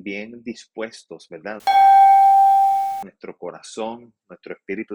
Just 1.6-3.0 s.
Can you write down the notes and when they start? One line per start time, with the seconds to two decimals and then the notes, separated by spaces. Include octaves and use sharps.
1.67 G5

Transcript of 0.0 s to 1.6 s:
bien dispuestos, ¿verdad?